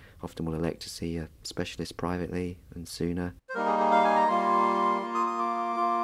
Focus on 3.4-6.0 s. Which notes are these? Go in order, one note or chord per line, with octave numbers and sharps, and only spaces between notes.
C5
G3 A#3 D#4 A#4
G#4
G#4
F5
G#5
A#5
G3 A#3 F4 C6
A#3 F4
D#6
D#6
D6
A#3 F4